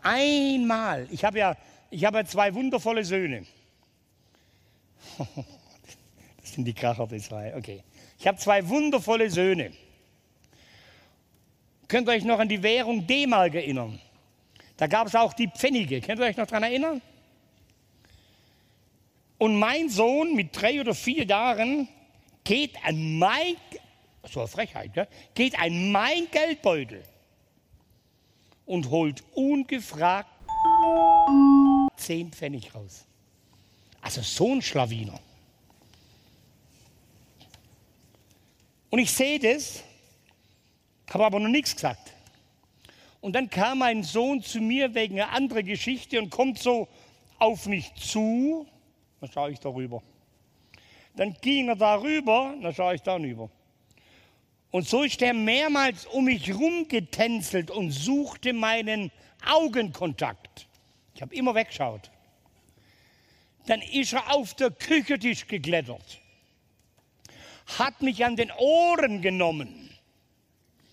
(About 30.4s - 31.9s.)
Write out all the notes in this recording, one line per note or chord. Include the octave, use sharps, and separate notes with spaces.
A5
E4
E5
G#5
C#4
G5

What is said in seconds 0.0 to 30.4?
einmal, ich habe ja, ich habe ja zwei wundervolle Söhne. Das sind die Kracher, die zwei. Okay. Ich habe zwei wundervolle Söhne. Könnt ihr euch noch an die Währung D-Mark erinnern? Da gab es auch die Pfennige. Könnt ihr euch noch daran erinnern? Und mein Sohn mit drei oder vier Jahren geht an mein, so eine Frechheit, gell? geht ein mein Geldbeutel und holt ungefragt